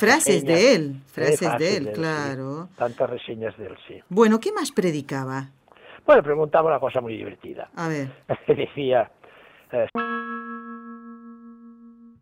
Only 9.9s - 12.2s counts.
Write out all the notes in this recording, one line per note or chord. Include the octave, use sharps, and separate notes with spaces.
A#3 C#6 E6 G#6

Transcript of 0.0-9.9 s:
frases de reseñas. él, frases de él, sí. claro. tantas reseñas de él, sí. Bueno, ¿qué más predicaba? Bueno, preguntaba una cosa muy divertida. A ver, Decía, eh,